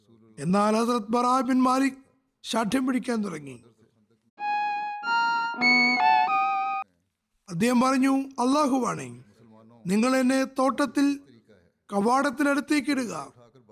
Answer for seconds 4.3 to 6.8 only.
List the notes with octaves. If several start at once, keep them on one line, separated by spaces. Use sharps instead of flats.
G#5
A#5 F6
B3 C#7
F#5 A5
G5 D#6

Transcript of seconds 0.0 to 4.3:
എന്നാൽ ഹസരത് ബറാ ബിൻ മാലിക് ശാഠ്യം പിടിക്കാൻ തുടങ്ങി.